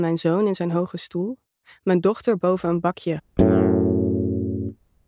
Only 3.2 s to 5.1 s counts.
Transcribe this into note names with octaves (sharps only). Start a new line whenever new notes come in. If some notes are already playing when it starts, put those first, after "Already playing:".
F#2 A2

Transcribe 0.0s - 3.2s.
mijn zoon in zijn hoge stoel, mijn dochter boven een bakje